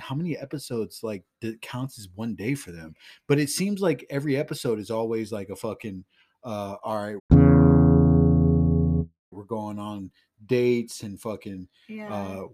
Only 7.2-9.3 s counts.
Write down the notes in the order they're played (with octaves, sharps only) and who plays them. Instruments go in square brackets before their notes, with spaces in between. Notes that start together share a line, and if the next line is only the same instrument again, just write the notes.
[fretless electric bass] E2 C#3